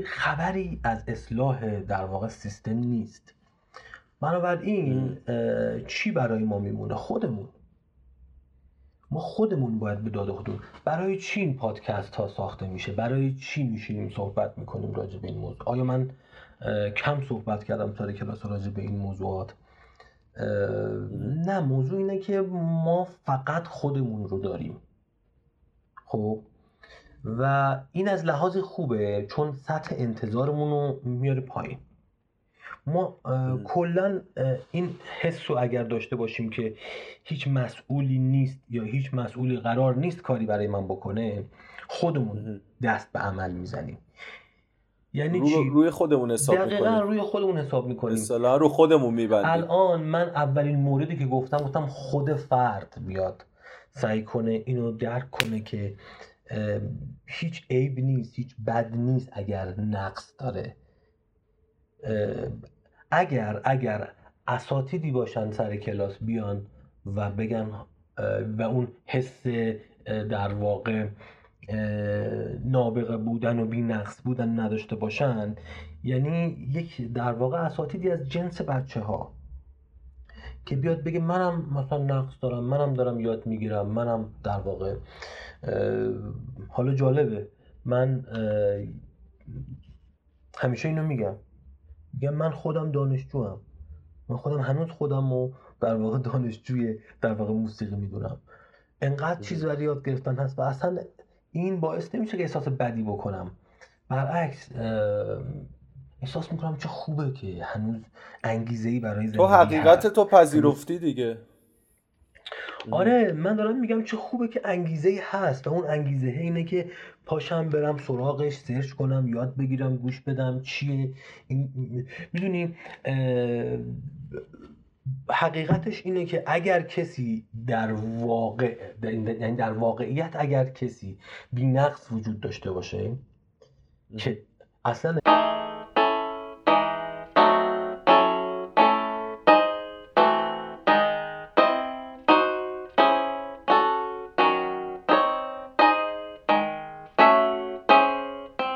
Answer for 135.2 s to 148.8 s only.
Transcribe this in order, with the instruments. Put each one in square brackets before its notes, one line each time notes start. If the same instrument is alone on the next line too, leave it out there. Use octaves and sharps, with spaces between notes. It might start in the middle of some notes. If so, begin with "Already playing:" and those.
[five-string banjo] E3 A3 D#4 G#4
C#4 E4 A4
E3 G#3 D#4
F#3 A3 C4 D#4 F#4
F#3 C#4 E4 A4
A3 C#4 E4 A4
D#4 G#4 C5 D#5
E3 A3 C4 F#4
D#3 G#3 D#4
C4 E4 C5 D#5
D#4 F#4 C5
C#4 E4 G#4 C5
C#4 F#4 A4
D#3 F#3 C#4 F#4
C4 D#4 G#4 C#5
D#4 G#4 C5 D#5
D#3 G#3
A3 C#4 F#4 C#5 E5
C#4 G#4 C5 E5
C4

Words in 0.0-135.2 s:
خبری از اصلاح در واقع سیستم نیست. بنابراین چی برای ما میمونه؟ خودمون. ما خودمون باید به داد خودمون. برای چی این پادکست ها ساخته میشه؟ برای چی میشینیم صحبت می‌کنیم راجع به این موضوع؟ آیا من کم صحبت کردم سر کلاس راجع به این موضوعات؟ نه موضوع اینه که ما فقط خودمون رو داریم. خب؟ و این از لحاظ خوبه چون سطح انتظارمون رو میاره پایین. ما کلا این حس رو اگر داشته باشیم که هیچ مسئولی نیست یا هیچ مسئولی قرار نیست کاری برای من بکنه خودمون دست به عمل می‌زنیم. یعنی رو چی؟ روی خودمون حساب دقیقا روی خودمون حساب می‌کنیم. اصلا رو خودمون میبندیم. الان من اولین موردی که گفتم گفتم خود فرد بیاد. سعی کنه اینو درک کنه که هیچ عیب نیست هیچ بد نیست اگر نقص داره. اگر اگر اساتیدی باشن سر کلاس بیان و بگن و اون حس در واقع نابغه بودن و بی نقص بودن نداشته باشن. یعنی یک در واقع اساتیدی از جنس بچه ها که بیاد بگه منم مثلا نقص دارم منم دارم یاد می‌گیرم منم در واقع حالا جالبه. من همیشه اینو میگم. میگم من خودم دانشجوم من خودم هنوز خودم رو در واقع دانشجوی در واقع موسیقی می‌دونم. انقدر چیز برای یاد گرفتن هست و اصلا این باعث نمیشه که احساس بدی بکنم. برعکس احساس می‌کنم چه خوبه که هنوز انگیزه ای برای زندگی تو حقیقت تو پذیرفتی دیگه. آره من دارم میگم چه خوبه که انگیزه ای هست و اون انگیزه اینه که پاشم برم سراغش سرچ کنم یاد بگیرم گوش بدم چیه. می‌دونی حقیقتش اینه که اگر کسی در واقع یعنی در واقعیت اگر کسی نقص وجود داشته باشه که اصلا